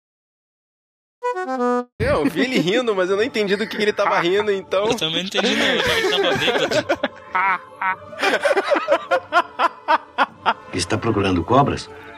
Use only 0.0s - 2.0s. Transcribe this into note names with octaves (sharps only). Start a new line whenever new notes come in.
B4
F#4
C4
B3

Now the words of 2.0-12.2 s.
Eu vi ele rindo, mas eu não entendi do que, ele tava rindo, então. Eu também não entendi não, ele tava bêbado. Está procurando cobras?